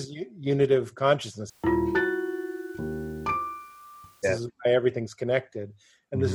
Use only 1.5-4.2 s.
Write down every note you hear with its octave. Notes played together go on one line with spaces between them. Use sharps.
D#1 E4 F4
F#4 F#6 A6
D#2
D6 D7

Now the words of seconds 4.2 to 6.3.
Yeah. This is why everything's connected. And this Mhm.